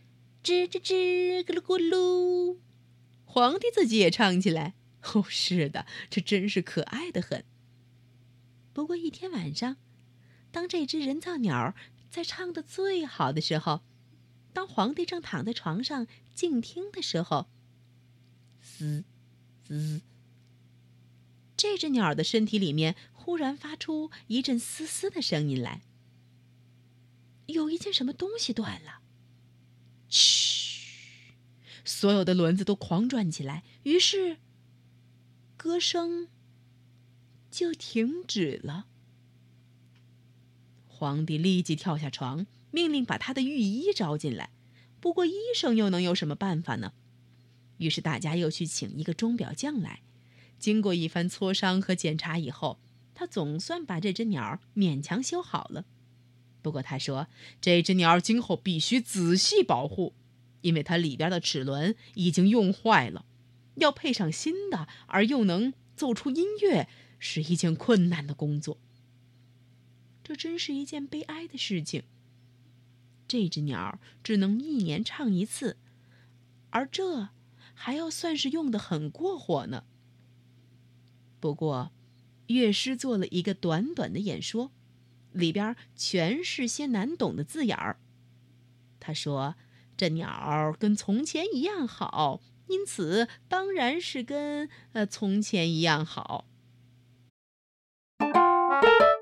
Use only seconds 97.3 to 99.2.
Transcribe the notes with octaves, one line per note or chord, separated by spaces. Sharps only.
D4 A5
F4 F#5 G5
C#4
A4 A#4 A5
D5 E5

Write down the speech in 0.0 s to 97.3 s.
：“吱吱吱，咕噜咕噜。”皇帝自己也唱起来：“哦，是的，这真是可爱的很。不过一天晚上，当这只人造鸟在唱的最好的时候，当皇帝正躺在床上静听的时候，嘶，嘶，这只鸟的身体里面忽然发出一阵嘶嘶的声音来。有一件什么东西断了。嘘，所有的轮子都狂转起来，于是。歌声就停止了。皇帝立即跳下床，命令把他的御医招进来。不过，医生又能有什么办法呢？于是，大家又去请一个钟表匠来。经过一番磋商和检查以后，他总算把这只鸟勉强修好了。不过，他说这只鸟今后必须仔细保护，因为它里边的齿轮已经用坏了。要配上新的，而又能奏出音乐，是一件困难的工作。这真是一件悲哀的事情。这只鸟只能一年唱一次，而这还要算是用的很过火呢。不过，乐师做了一个短短的演说，里边全是些难懂的字眼儿。他说：“这鸟跟从前一样好。”因此，当然是跟呃从前一样好。